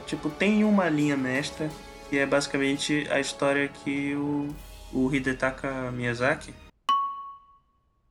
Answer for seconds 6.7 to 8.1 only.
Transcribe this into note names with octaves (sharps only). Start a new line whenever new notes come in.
C#6